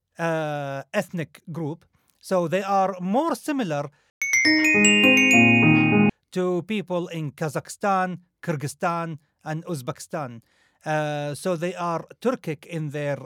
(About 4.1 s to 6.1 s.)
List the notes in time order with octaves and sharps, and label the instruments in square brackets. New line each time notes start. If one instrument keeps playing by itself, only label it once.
[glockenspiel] C#7
C7
[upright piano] D#4 [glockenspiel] A#6
[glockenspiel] D#7
[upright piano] G#3
[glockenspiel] F7
[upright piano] C4 [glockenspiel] D#7
[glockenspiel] C#7
[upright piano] A#2 [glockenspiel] D#7
[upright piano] D#3
G#3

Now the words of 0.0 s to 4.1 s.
uh, ethnic group. So they are more similar